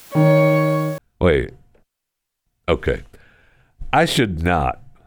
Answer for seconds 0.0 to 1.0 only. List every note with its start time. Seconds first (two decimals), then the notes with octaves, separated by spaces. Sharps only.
0.15 D#3 C#5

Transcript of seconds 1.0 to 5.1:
Wait. Okay. I should not